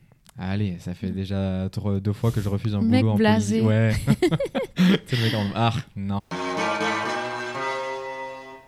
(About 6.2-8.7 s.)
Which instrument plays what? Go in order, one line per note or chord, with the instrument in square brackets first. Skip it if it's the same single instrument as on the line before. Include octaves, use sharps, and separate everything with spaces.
[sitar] F2
G#2
G#2
A#2
C3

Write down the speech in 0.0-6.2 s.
allez, ça fait déjà deux fois que je refuse un Mec boulot en blasé. Polynésie. Ouais. c'est le mec en ah, non.